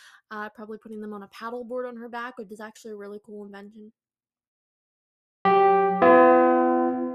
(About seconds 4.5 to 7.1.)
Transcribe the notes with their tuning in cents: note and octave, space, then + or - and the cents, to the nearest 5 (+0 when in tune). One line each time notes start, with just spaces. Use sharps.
F#3 +0 G4 +0
B3 +40 F4 -45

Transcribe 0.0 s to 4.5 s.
uh, probably putting them on a paddleboard on her back, which is actually a really cool invention